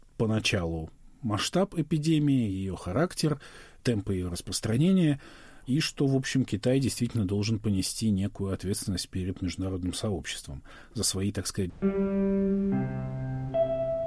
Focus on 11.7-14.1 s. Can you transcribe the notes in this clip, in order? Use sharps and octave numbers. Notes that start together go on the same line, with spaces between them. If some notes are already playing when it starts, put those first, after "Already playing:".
G3
C3
E5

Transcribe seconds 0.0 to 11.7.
поначалу масштаб эпидемии, ее характер, темпы ее распространения– и что, в общем, Китай действительно должен понести некую ответственность перед международным сообществом за свои, так сказать,